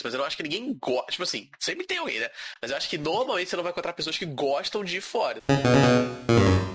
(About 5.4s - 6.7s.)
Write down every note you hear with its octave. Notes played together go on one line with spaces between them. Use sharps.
C#3
B2
C#3
B2
A#2
G2
F#2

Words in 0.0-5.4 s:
mas eu não acho que ninguém gosta, tipo assim, sempre tem alguém, né? Mas eu acho que normalmente você não vai encontrar pessoas que gostam de ir fora,